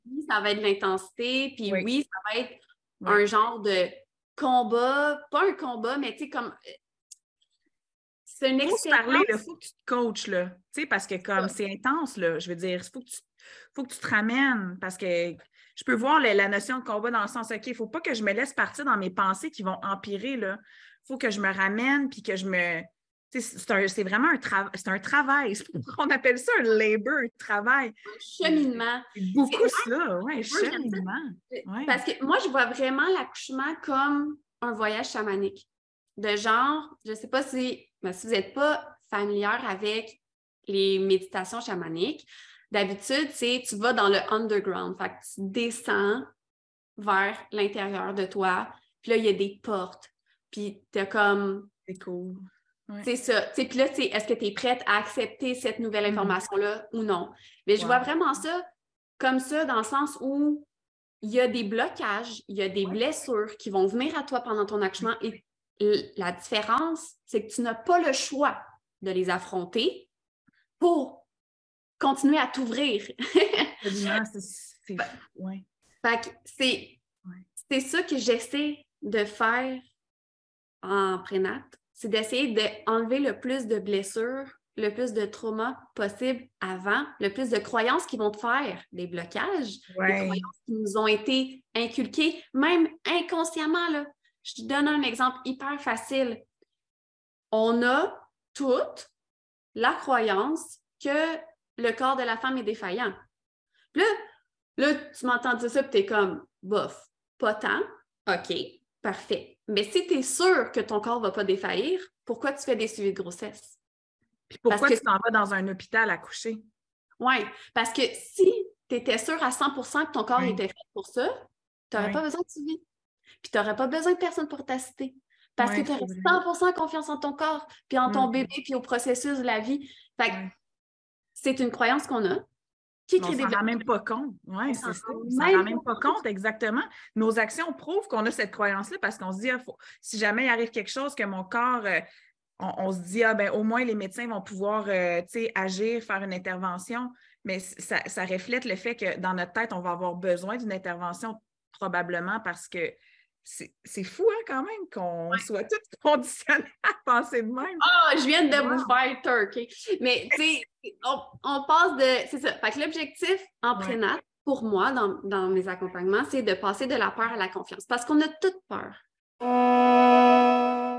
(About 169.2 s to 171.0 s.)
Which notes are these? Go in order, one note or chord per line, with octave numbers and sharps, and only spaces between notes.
B3 E5